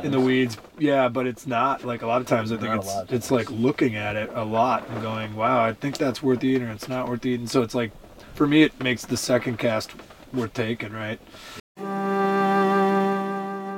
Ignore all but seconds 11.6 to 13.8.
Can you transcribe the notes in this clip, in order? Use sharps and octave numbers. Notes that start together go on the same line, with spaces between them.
G3 G4